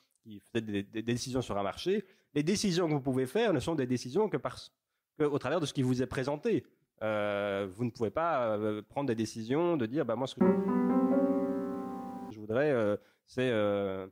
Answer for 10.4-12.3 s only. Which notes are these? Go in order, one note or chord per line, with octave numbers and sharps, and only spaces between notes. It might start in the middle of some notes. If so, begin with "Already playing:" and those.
F#3
G3
B3
C4
C#4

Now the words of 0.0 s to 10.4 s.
qui faites des, décisions sur un marché. Les décisions que vous pouvez faire ne sont des décisions que, que au travers de ce qui vous est présenté. Euh, vous ne pouvez pas euh, prendre des décisions de dire bah moi ce que